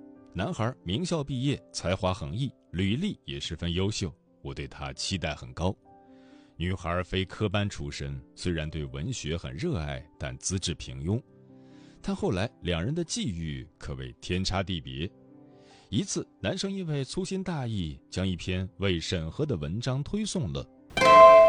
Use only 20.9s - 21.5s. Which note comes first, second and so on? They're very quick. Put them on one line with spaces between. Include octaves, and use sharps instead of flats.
G5 C5 E5